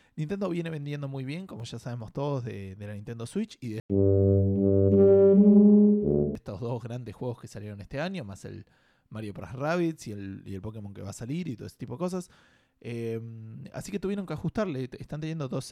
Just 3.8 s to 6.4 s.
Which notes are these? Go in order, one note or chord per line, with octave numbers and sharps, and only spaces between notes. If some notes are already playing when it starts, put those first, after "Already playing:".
G2
G2
G3
G#3
D2